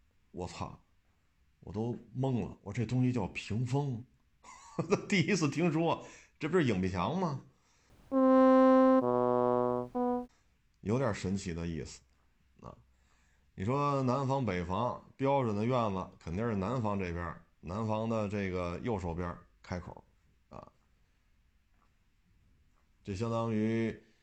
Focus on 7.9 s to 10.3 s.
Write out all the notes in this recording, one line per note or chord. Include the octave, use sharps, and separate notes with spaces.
C4
B2
B3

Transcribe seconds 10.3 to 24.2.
有点神奇的意思，啊，你说南房北房标准的院子肯定是南方这边，南方的这个右手边开口，啊，这相当于